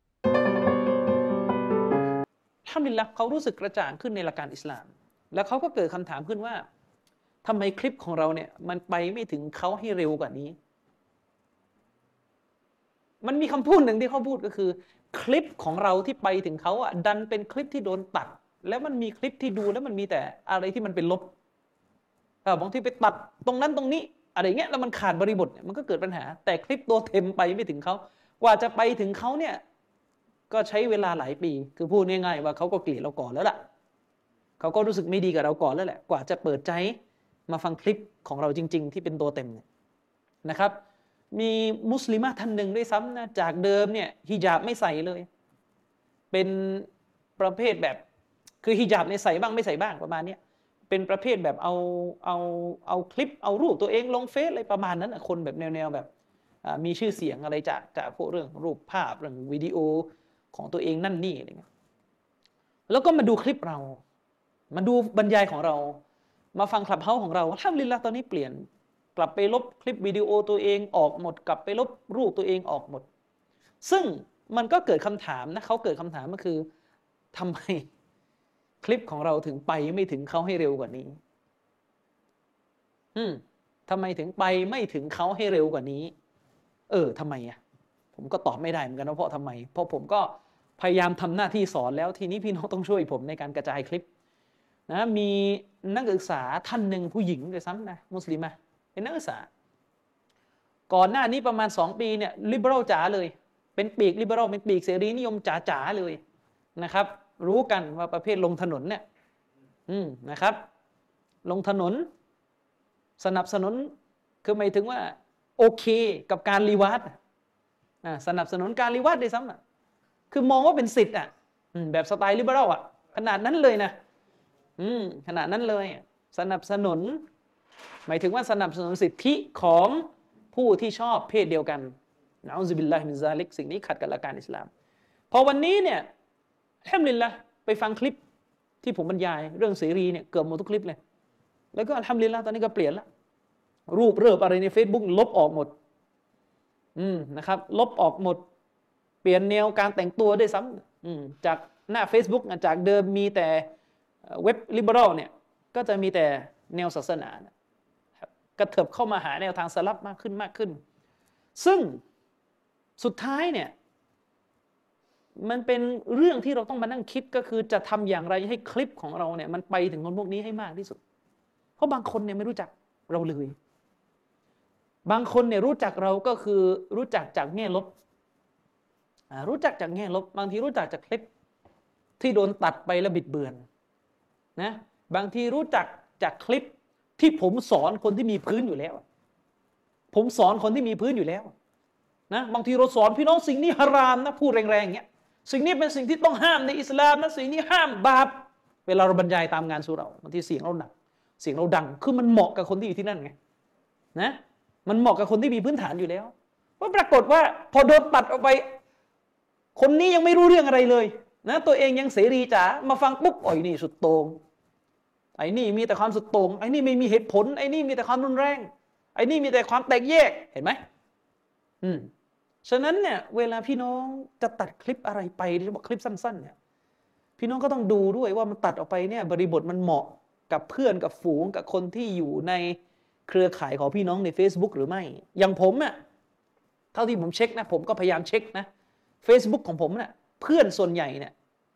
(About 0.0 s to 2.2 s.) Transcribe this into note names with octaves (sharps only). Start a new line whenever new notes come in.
B2 C5
D5
G3 D5
D5
C5
B2 C#5
G3 C5
B2 C5
G3
B2 B4
G3 A4
C#3 G#4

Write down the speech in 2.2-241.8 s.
ทำเลยละเขารู้สึกกระจ่างขึ้นในหลักการอิสลามแล้วเขาก็เกิดคำถามขึ้นว่าทำไมคลิปของเราเนี่ย มันไปไม่ถึงเขาให้เร็วกว่านี้มันมีคำพูดหนึ่งที่เขาพูดก็คือคลิปของเราที่ไปถึงเขาอะดันเป็นคลิปที่โดนตัดแล้วมันมีคลิปที่ดูแล้วมันมีแต่อะไรที่มันเป็นลบบางทีไปตัดตรงนั้นตรงนี้อะไรเงี้ยแล้วมันขาดบริบทเนี่ยมันก็เกิดปัญหา แต่คลิปตัวเต็มไปไม่ถึงเขากว่าจะไปถึงเขาเนี่ยก็ใช้เวลาหลายปี คือพูดง่ายๆว่าเขาก็เกลียดเราก่อนแล้วล่ะเขาก็รู้สึกไม่ดีกับเราก่อนแล้วแหละ กว่าจะเปิดใจมาฟังคลิปของเราจริง ๆ ที่เป็นตัวเต็มเนี่ยนะครับมีมุสลิมท่านหนึ่งด้วยซ้ำนะจากเดิมเนี่ยฮิญาบไม่ใส่เลยเป็นประเภทแบบคือฮิญาบในใส่บ้างไม่ใส่บ้างประมาณเนี้ยเป็นประเภทแบบเอาเอาเอาคลิปเอารูปตัวเองลงเฟซอะไรประมาณนั้นคนแบบแนวๆแบบมีชื่อเสียงอะไรจากจากพวกเรื่องรูปภาพเรื่องวิดีโอของตัวเองนั่นนี่อะไรเงี้ยแล้วก็มาดูคลิปเรามาดูบรรยายของเรามาฟังคลับเฮาของเราทำลินละตอนนี้เปลี่ยนกลับไปลบคลิปวิดีโอตัวเองออกหมด กลับไปลบรูปตัวเองออกหมดซึ่งมันก็เกิดคำถามนะเขาเกิดคำถามก็คือทำไมคลิปของเราถึงไปไม่ถึงเขาให้เร็วกว่านี้อืมทำไมถึงไปไม่ถึงเขาให้เร็วกว่านี้เออทำไมอะผมก็ตอบไม่ได้เหมือนกันว่าเพราะทำไม เพราะผมก็พยายามทำหน้าที่สอนแล้วทีนี้พี่น้องต้องช่วยผมในการกระจายคลิปนะมีนักศึกษาท่านหนึ่งผู้หญิงเลยซ้ำนะมุสลิมะเป็นนักศึกษาก่อนหน้านี้ประมาณสองปีเนี่ยลิเบอรัลจ๋าเลยเป็นปีกลิเบอรัลเป็นปีกเสรีนิยมจ๋าๆเลยนะครับรู้กันว่าประเภทลงถนนเนี่ยอืมนะครับลงถนนสนับสนุนคือหมายถึงว่าโอเคกับการลิวาฏสนับสนุนการลิวาฏด้วยซ้ำอะคือมองว่าเป็นสิทธิ์อะ แบบสไตล์ liberal อะ ขนาดนั้นเลยนะอืมขนาดนั้นเลยสนับสนุนหมายถึงว่าสนับสนุนสิทธิของผู้ที่ชอบเพศเดียวกัน نعوذ بالله من ذلكสิ่งนี้ขัดกับหลักการอิสลาม พอวันนี้เนี่ยแฮมลินละไปฟังคลิปที่ผมบรรยายเรื่องเสรีเนี่ยเกือบหมดทุกคลิปเลยแล้วก็ทำลินละตอนนี้ก็เปลี่ยนละ รูปเริบอะไรใน Facebook ลบออกหมด อืมนะครับ ลบออกหมดเปลี่ยนแนวการแต่งตัวด้วยซ้ำจาก หน้า Facebook จากเดิมมีแต่ เว็บลิเบอรัลเนี่ยก็จะมีแต่แนวศาสนากระเถิบเข้ามาหาแนวทางสลับมากขึ้นมากขึ้นซึ่งสุดท้ายเนี่ยมันเป็นเรื่องที่เราต้องมานั่งคิดก็คือจะทำอย่างไรให้คลิปของเราเนี่ยมันไปถึงคนพวกนี้ให้มากที่สุดเพราะบางคนเนี่ยไม่รู้จักเราเลยบางคนเนี่ยรู้จักเราก็คือรู้จักจากแง่ลบรู้จักจากแง่ลบ บางทีรู้จักจากคลิปที่โดนตัดไปแล้วบิดเบือนนะบางทีรู้จักจากคลิปที่ผมสอนคนที่มีพื้นอยู่แล้วผมสอนคนที่มีพื้นอยู่แล้วนะบางทีเราสอนพี่น้องสิ่งนี้ฮารามนะพูดแรงๆอย่างเงี้ยสิ่งนี้เป็นสิ่งที่ต้องห้ามในอิสลามนะสิ่งนี้ห้ามบาปเวลาเราบรรยายตามงานสุเราบางทีเสียงเราหนักเสียงเราดังคือมันเหมาะกับคนที่อยู่ที่นั่นไงนะมันเหมาะกับคนที่มีพื้นฐานอยู่แล้วว่าปรากฏว่าพอโดนตัดออกไปคนนี้ยังไม่รู้เรื่องอะไรเลยนะตัวเองยังเสรีจ๋ามาฟังปุ๊บอ่อยนี่สุดโตง่งไอ้นี่มีแต่ความสุดโตง่งไอ้นี่ไม่มีเหตุผลไอ้นี่มีแต่ความรุนแรงไอ้นี่มีแต่ความแตกแยกเห็นไหมอืมฉะนั้นเนี่ยเวลาพี่น้องจะตัดคลิปอะไรไปที่บอกคลิปสั้น ๆ เนี่ยพี่น้องก็ต้องดูด้วยว่ามันตัดออกไปเนี่ย บริบทมันเหมาะกับเพื่อนกับฝูงกับคนที่อยู่ใน เครือข่ายของพี่น้องใน Facebook หรือไม่ อย่างผมอะเท่าที่ผมเช็คนะ ผมก็พยายามเช็คนะ Facebook ของผมเนะ่ย เพื่อนส่วนใหญ่เนี่ย